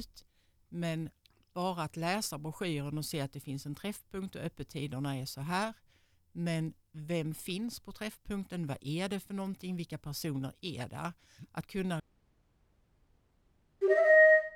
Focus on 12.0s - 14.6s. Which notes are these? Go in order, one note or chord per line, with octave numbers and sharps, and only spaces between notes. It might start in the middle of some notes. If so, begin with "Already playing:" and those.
G4
D#5
E5
D#5